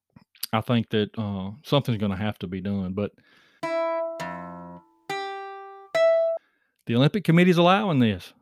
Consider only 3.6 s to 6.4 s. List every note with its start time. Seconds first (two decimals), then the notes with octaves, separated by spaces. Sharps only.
3.63 E4
4.20 F2
5.09 G4
5.95 E5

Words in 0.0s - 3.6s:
I think that uh, something's going to have to be done. But